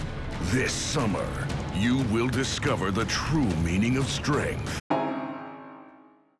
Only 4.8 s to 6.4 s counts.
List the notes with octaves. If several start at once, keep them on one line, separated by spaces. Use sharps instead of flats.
G#1 C#3 C4 E4 G#5 A#5